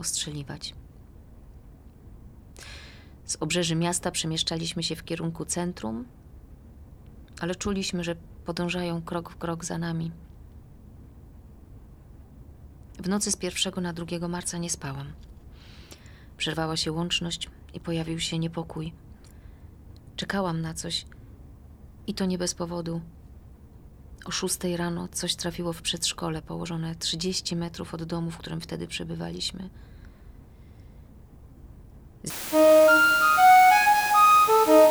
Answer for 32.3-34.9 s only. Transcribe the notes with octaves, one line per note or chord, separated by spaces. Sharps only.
D#4
F6
D#6
F#5
G#5
G#5
D#6
A4
D#4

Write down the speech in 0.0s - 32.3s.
ostrzeliwać. Z obrzeży miasta przemieszczaliśmy się w kierunku centrum, ale czuliśmy, że podążają krok w krok za nami. W nocy z 1 na 2 marca nie spałam. Przerwała się łączność i pojawił się niepokój. Czekałam na coś i to nie bez powodu. O szóstej rano coś trafiło w przedszkole położone 30 metrów od domu, w którym wtedy przebywaliśmy. Z